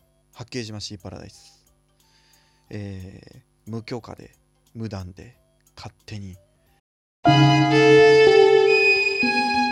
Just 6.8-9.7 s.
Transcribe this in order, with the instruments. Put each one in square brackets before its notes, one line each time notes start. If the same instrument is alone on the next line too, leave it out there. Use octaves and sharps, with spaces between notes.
[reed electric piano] C#3 D#4 F5 [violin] G#4 B5
[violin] A4
[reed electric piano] G4
[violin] D#7
[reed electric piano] B3 [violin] G#5